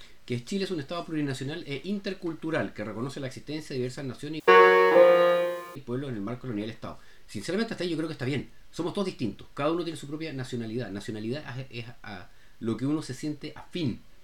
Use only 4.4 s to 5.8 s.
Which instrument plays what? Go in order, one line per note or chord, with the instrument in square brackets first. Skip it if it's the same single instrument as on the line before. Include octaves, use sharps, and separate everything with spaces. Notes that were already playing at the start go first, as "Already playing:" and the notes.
[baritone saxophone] F#3 [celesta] A#4
[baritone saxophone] E3
[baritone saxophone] F3 [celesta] C5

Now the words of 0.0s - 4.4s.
que Chile es un Estado plurinacional e intercultural que reconoce la existencia de diversas naciones